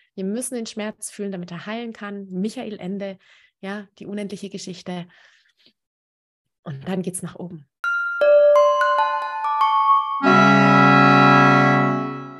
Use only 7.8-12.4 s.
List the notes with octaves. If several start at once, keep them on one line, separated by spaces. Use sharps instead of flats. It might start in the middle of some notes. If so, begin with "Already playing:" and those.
F6
D5
C6
F#6
A5
A5
D6
C#6
C#3 G3 B3 C#4 F#4 E5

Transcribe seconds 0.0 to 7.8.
Wir müssen den Schmerz fühlen, damit er heilen kann. Michael Ende, ja, die unendliche Geschichte. Und dann geht's nach oben.